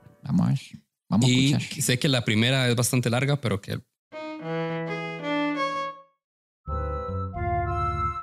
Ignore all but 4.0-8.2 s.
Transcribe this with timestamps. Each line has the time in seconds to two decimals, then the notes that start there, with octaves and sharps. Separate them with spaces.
4.13 D#4
4.43 E3
4.87 G#4
5.22 D4
5.57 C#5
6.67 D2 G#2 C3 B4 E6
7.08 F#2
7.34 F#1 D2 A2 F4 F5
7.66 F4 C6 E6